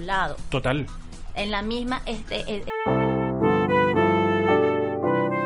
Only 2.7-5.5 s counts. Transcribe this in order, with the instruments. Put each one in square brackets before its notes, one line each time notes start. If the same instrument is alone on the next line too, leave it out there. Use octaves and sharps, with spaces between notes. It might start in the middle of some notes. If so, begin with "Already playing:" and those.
Already playing: [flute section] A4
[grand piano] C2 C3 G3 C4 E4
[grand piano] G2 D3 F3 B3 F4 [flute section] A4
[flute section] B4
[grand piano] G2 F3 A3 E4 [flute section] A4
[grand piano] B2 A3 D4 G4
[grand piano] C3 E3 G3 D4 F4 [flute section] B4
[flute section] C5